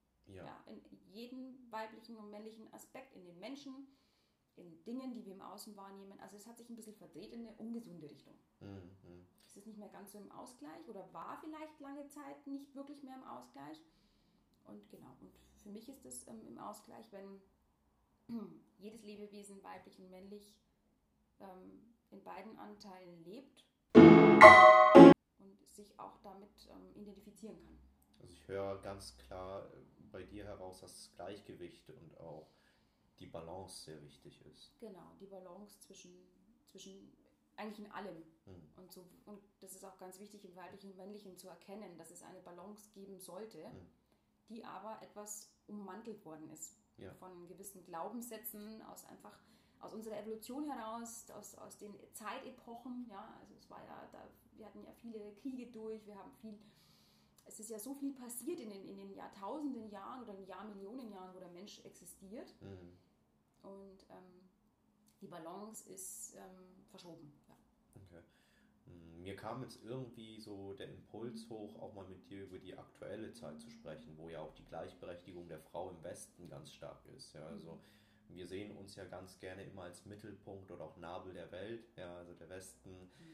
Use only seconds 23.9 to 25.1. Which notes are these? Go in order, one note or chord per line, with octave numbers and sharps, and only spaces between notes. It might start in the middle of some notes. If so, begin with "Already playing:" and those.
C#2 E3 A3
D#5 F#5 C6 C#6 B6
E3 F3 A3 C4 C#4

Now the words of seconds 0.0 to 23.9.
Ja. Ja. in jedem weiblichen und männlichen Aspekt, in den Menschen, in Dingen, die wir im Außen wahrnehmen. Also es hat sich ein bisschen verdreht in eine ungesunde Richtung. Mhm. Es ist nicht mehr ganz so im Ausgleich oder war vielleicht lange Zeit nicht wirklich mehr im Ausgleich. Und genau, und für mich ist es ähm, im Ausgleich, wenn jedes Lebewesen, weiblich und männlich, ähm, in beiden Anteilen lebt